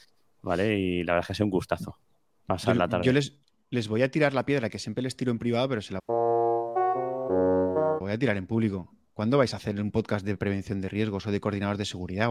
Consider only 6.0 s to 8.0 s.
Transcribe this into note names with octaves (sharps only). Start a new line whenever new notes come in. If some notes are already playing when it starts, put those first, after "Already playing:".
A#2
F#4
C3
F#2
D#3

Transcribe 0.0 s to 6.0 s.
¿vale? Y la verdad es que ha sido un gustazo pasar la tarde. Yo les, les voy a tirar la piedra, que siempre les tiro en privado, pero se la